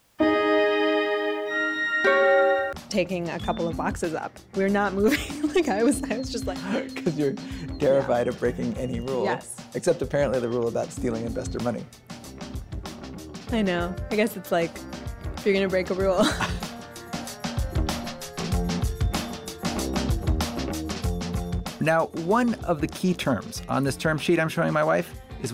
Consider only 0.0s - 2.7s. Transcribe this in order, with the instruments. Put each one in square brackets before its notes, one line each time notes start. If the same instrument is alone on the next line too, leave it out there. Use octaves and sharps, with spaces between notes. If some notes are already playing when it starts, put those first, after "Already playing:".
[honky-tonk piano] D#4 [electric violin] G#4 D#5
[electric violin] F6 A#6
[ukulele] G4 C#5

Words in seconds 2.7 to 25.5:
taking a couple of boxes up we're not moving like i was i was just like Because you're terrified of breaking any rule. Yes. Except apparently the rule about stealing investor money. i know i guess it's like if you're gonna break a rule Now, one of the key terms on this term sheet I'm showing my wife is